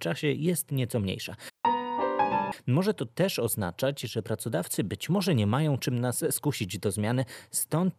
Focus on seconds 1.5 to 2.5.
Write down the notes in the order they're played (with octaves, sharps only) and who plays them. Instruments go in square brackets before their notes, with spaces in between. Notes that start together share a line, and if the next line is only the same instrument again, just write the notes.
[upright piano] B3 [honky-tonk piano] A#5
[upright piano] D4 G4 C5
[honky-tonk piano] G#5
[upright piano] G3 [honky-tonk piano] A5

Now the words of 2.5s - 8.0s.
Może to też oznaczać, że pracodawcy być może nie mają czym nas skusić do zmiany, stąd